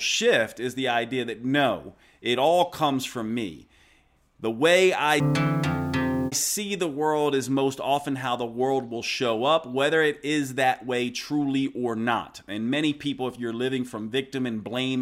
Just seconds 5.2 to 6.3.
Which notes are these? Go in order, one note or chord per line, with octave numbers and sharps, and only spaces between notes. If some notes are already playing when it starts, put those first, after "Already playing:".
Already playing: D3 C4
E3
F2
C3